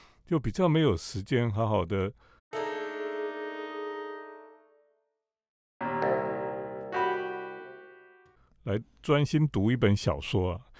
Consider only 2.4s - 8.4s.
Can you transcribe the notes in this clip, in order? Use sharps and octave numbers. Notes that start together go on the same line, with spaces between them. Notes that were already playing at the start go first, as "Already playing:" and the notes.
A3 A#3 D4 D#4 G#4 A4
D#2 A#2
C2
F#4 G4 B5